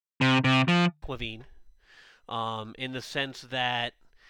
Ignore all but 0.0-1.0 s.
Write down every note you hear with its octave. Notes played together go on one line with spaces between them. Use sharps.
C3
C3
F3